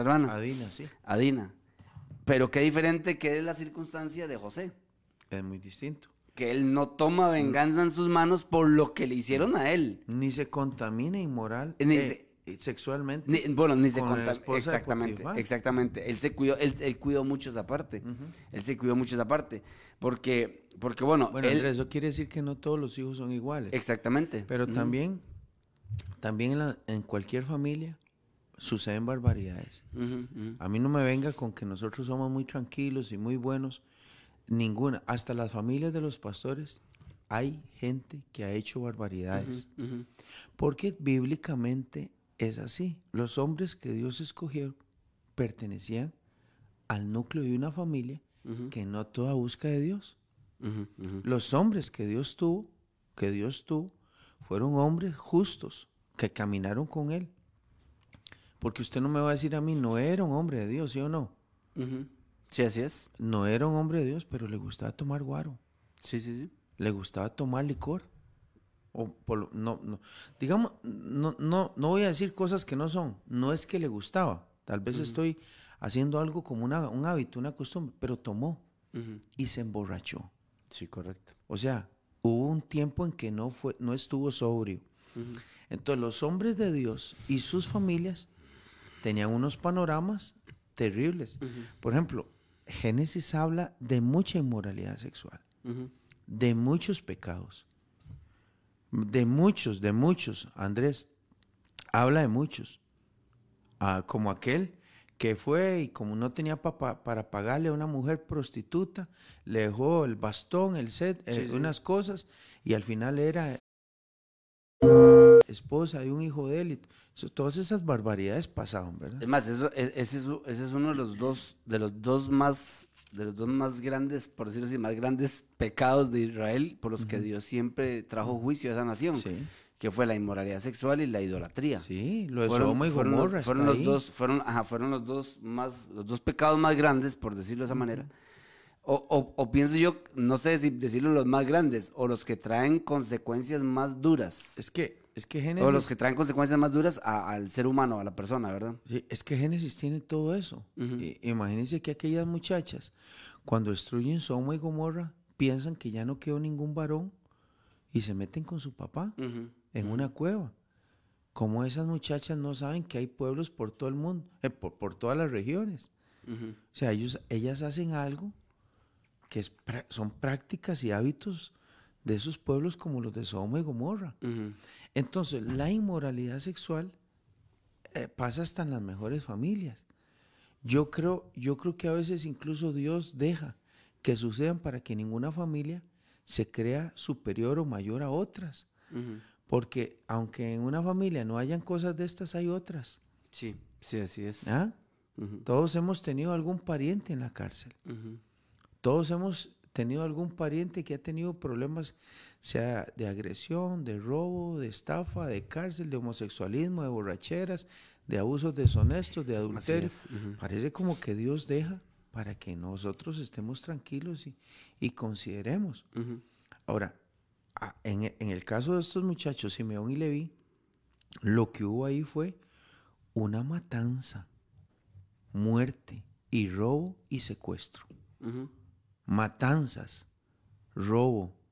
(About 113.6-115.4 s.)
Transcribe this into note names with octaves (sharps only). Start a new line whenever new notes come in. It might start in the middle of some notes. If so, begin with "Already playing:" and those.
C3 A#4